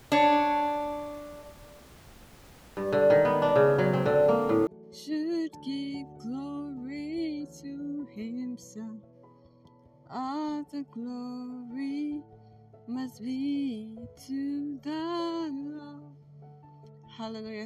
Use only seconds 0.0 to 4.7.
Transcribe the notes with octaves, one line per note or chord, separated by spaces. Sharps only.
D4 C#5
G2
D3
D#3
B3
D4
C#3
F#3
C4
D3
A#3
A2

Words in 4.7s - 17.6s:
should give glory to himself. All the glory must be to the Lord. Hallelujah.